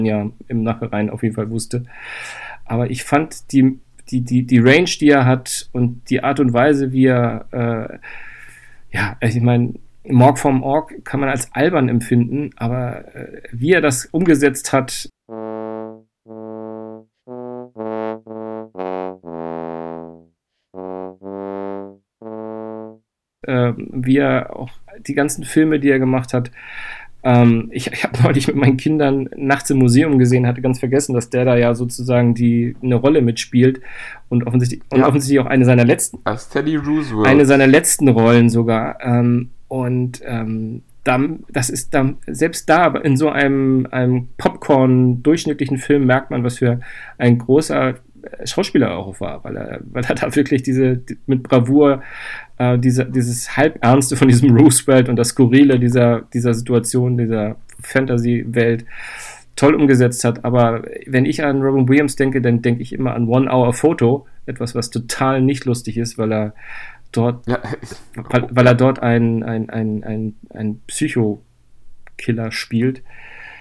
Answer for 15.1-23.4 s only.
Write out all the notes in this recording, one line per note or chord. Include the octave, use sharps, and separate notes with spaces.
A2
A2
B2
A2
A2
F#2
E2
F#2
G2
A2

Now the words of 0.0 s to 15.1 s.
ja im Nachhinein auf jeden Fall wusste. Aber ich fand die, die, die, die Range, die er hat und die Art und Weise, wie er, äh, ja, also ich meine, Morg vom Org kann man als albern empfinden, aber äh, wie er das umgesetzt hat,